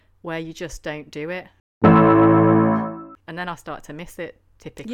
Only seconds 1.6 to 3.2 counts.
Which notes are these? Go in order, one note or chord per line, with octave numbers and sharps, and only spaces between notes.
A1 A2 E6